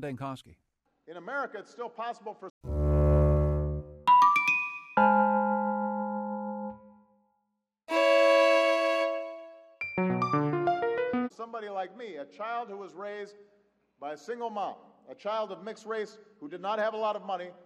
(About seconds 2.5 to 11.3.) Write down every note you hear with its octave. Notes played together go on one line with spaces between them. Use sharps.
D2
B5
D6
D7
D#7
G#3 C5 G#5 A5 B5 F6
E4 C#5
D7
F#3
B2
D6
D3
F4
F5
A#4
B4
B3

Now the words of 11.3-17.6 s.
somebody like me, a child who was raised by a single mom, a child of mixed race who did not have a lot of money,